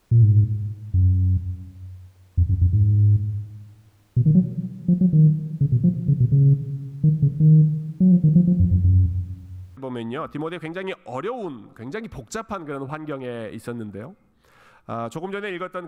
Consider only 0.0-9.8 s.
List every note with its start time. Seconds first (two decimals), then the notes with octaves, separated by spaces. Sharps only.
0.11 A#2
0.22 G#2
0.94 F#2
2.37 F2
2.49 F#2
2.61 F#2
2.73 G#2
4.16 B2
4.26 D#3
4.35 F#3
4.88 F3
5.01 F#3
5.13 D#3
5.61 C#3
5.72 B2
5.84 F3
6.08 C#3
6.20 B2
6.32 C#3
7.04 D#3
7.22 C#3
7.40 D#3
8.00 F#3
8.12 F3
8.24 D#3
8.35 F3
8.47 F3
8.60 F#2
8.71 F#2
8.84 F#2